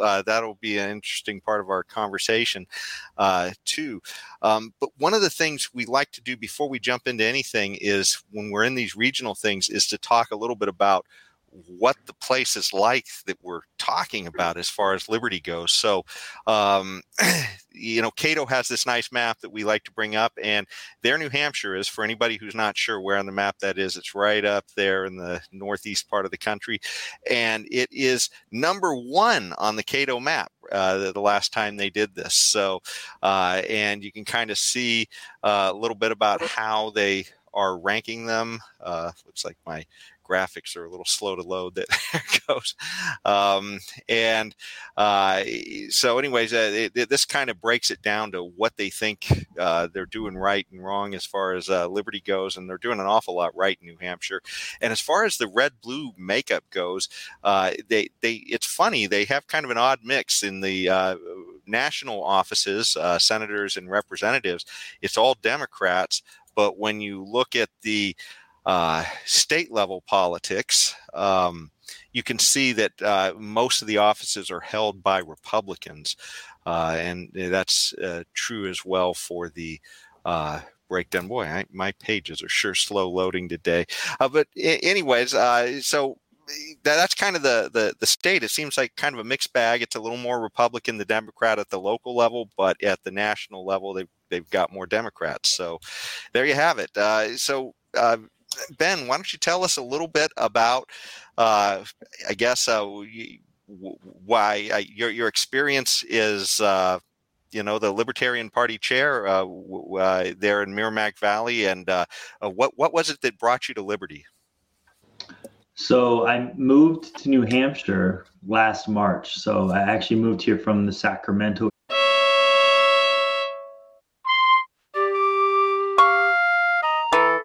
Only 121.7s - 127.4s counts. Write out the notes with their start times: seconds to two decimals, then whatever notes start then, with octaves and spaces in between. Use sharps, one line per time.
121.92 C#5 E5
124.26 C6
124.95 G4 D5
125.14 D6
125.98 F5 C#6
126.83 D#5 A#5
127.13 E3 A4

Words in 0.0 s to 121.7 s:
uh, that'll be an interesting part of our conversation uh, too. Um, but one of the things we like to do before we jump into anything is when we're in these regional things, is to talk a little bit about what the place is like that we're talking about as far as liberty goes. So, um, you know, Cato has this nice map that we like to bring up, and there New Hampshire is for anybody who's not sure where on the map that is. It's right up there in the northeast part of the country, and it is number one on the Cato map. Uh, the, the, last time they did this, so uh, and you can kind of see uh, a little bit about how they are ranking them. Uh, looks like my graphics are a little slow to load. That goes, um, and uh, so, anyways, uh, it, this kind of breaks it down to what they think uh, they're doing right and wrong as far as uh, Liberty goes, and they're doing an awful lot right in New Hampshire. And as far as the red blue makeup goes, uh, they they it's funny they have kind of an odd mix in the uh, national offices, senators and representatives. It's all Democrats. But when you look at the uh, state level politics, um, you can see that uh, most of the offices are held by Republicans. Uh, and that's uh, true as well for the uh, breakdown. Boy, I, my pages are sure slow loading today. Uh, but, anyways, so that's kind of the, the the state. It seems like kind of a mixed bag. It's a little more Republican than Democrat at the local level, but at the national level, they've they've got more Democrats. So there you have it. Uh, so uh, Ben, why don't you tell us a little bit about, uh, I guess, uh, why uh, your your experience is, uh, you know, the Libertarian Party chair uh, uh, there in Merrimack Valley, and what what was it that brought you to Liberty? So I moved to New Hampshire last March. So I actually moved here from the Sacramento